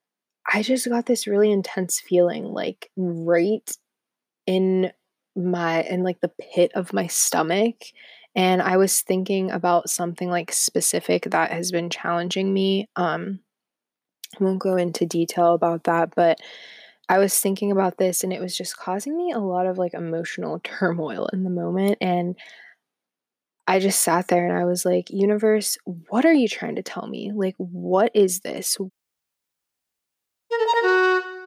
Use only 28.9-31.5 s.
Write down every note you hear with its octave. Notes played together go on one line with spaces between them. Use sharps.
A#4
A4
A#5
A#4
F#4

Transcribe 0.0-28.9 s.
I just got this really intense feeling like right in my in like the pit of my stomach and I was thinking about something like specific that has been challenging me. Um, I won't go into detail about that, but I was thinking about this and it was just causing me a lot of like emotional turmoil in the moment. And I just sat there and I was like, universe, what are you trying to tell me? Like what is this?